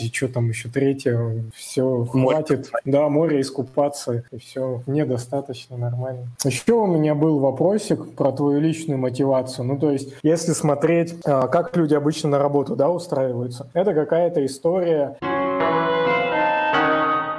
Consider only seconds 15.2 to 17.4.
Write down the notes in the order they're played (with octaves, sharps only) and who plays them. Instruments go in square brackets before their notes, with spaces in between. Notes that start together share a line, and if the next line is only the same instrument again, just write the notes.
[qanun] F#3 C#4 F#4 [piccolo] C6
[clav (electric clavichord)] E3 [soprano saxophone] B4
[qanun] C4 C5 [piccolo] F5
[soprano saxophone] D#4 [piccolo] A5
[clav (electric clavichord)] D#3 C#4 F#5 [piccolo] D#6